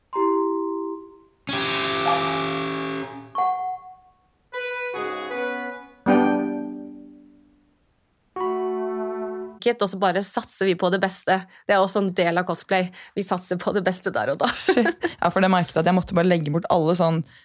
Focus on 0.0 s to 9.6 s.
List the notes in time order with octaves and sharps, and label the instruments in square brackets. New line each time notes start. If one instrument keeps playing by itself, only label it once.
[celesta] E4 G4 A#5 C6
[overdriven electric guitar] C#4 G4
[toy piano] F5 G#5 D6
F#5 C#6
[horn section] B4
G#2 C#3 G#3 F#4 G#4
B3 C#4 B4
[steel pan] G3 B3 D4 G5
[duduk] A3 [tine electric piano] F#4 B5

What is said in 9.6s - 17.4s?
kit, og så bare satser vi på det beste. Det er også en del av cosplay. Vi satser på det beste der og da. Ja, for det merket at jeg måtte bare legge bort alle sånne